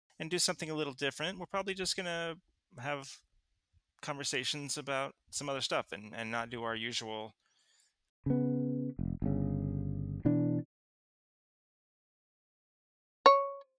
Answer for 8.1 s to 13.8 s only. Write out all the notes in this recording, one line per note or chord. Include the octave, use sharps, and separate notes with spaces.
C#3 B3
F1
G1 C#3
B2 E3 D4
C#5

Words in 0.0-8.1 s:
and do something a little different. We're probably just going to have conversations about some other stuff and, and not do our usual